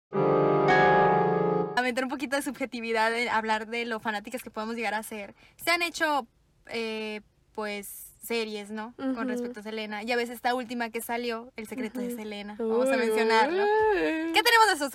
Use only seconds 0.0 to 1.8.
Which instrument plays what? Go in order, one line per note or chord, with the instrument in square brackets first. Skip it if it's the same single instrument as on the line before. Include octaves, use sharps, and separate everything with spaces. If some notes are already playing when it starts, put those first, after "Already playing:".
[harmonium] D3 F3 G#4 [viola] D#3 G3
[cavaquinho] F#4 G#5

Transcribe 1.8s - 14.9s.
a meter un poquito de subjetividad en hablar de lo fanáticas que podemos llegar a ser. Se han hecho eh, pues series, ¿no? Con respecto a Selena. Ya ves esta última que salió, El secreto de Ujú. Selena. Vamos a mencionarlo. ¿Qué tenemos de sus